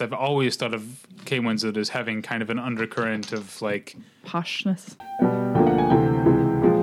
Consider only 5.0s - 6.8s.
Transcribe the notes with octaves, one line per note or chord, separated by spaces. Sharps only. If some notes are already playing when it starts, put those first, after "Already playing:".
Already playing: G5
B2 G3 B3
D2 D3 F3 A#3 G5
F#5
G#5
D2 C3 E3 A3 C4 G5
C#2 C3 E3 G#3
A#2 F3 G#3